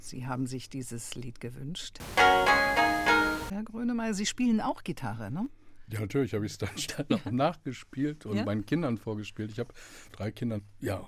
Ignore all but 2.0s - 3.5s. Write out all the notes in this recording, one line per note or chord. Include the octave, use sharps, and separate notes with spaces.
F#3 C#4 F#4 A#4
G#3 C#4 G#4
A#3 D#4 G#4
G#3 D#4 A#4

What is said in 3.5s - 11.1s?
Herr Grönemeyer. Sie spielen auch Gitarre, ne? Ja, natürlich habe ich es dann, dann auch nachgespielt und Ja? meinen Kindern vorgespielt. Ich habe drei Kindern, ja,